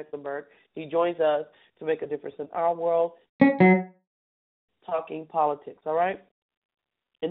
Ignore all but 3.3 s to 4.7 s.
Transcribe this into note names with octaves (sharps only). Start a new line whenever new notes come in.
C#4
F#3